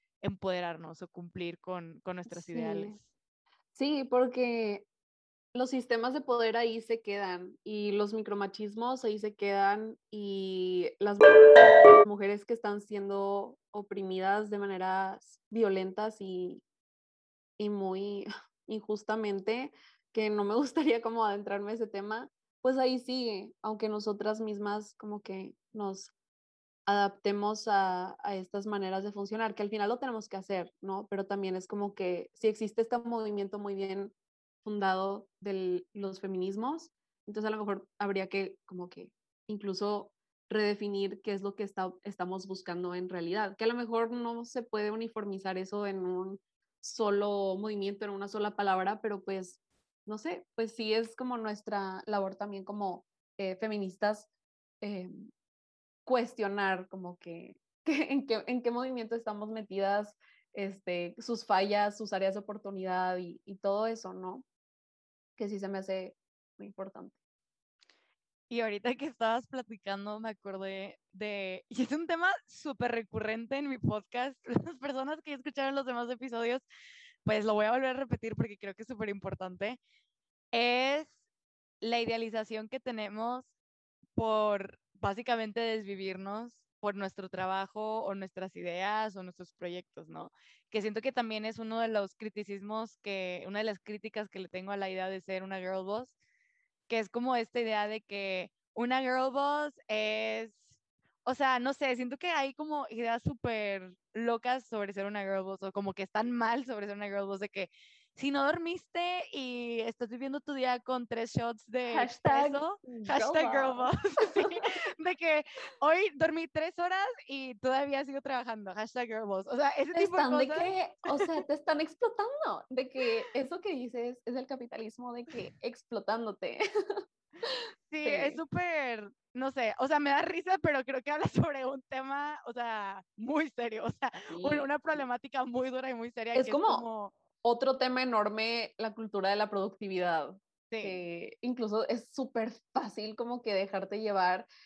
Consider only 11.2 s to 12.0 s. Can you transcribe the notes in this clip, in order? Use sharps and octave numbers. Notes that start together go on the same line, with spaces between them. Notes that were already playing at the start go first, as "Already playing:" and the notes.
A4 D5
D5 E5 F5
G#4